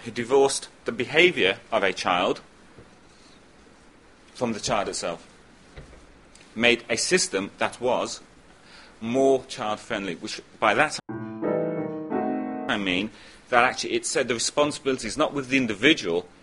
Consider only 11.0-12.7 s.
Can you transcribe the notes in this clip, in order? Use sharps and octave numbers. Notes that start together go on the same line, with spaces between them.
A2
E3 G3 D#4 A4
D#3
A3 C4 D#4 F#4